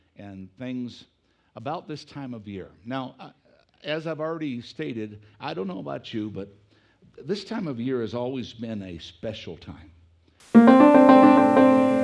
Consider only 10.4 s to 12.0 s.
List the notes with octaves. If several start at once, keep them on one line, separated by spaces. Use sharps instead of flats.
A#3
C4
D4
C4
C4
D4
C4
C4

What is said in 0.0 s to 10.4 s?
and things about this time of year. Now, as I've already stated, I don't know about you, but this time of year has always been a special time.